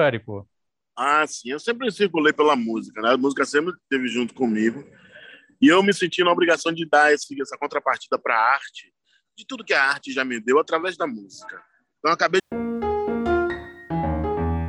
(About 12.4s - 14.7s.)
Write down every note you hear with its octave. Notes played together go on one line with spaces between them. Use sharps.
A#3
G#4
A#3
F4
A#6
E3
D#2
G#4
E2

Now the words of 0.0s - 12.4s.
Érico? Ah, sim. Eu sempre circulei pela música, né? A música sempre esteve junto comigo. E eu me senti na obrigação de dar esse, essa contrapartida para a arte, de tudo que a arte já me deu através da música. Então, acabei